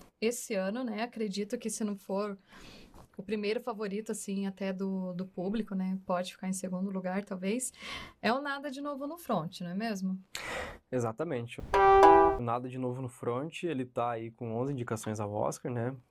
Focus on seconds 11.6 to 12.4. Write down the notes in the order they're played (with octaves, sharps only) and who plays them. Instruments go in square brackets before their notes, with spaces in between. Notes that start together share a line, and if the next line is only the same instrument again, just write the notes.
[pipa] G3 [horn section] G4
[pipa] E3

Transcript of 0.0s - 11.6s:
esse ano, né? Acredito que se não for o primeiro favorito, assim, até do, do público, né? Pode ficar em segundo lugar, talvez. É o Nada de Novo no Front, não é mesmo? Exatamente.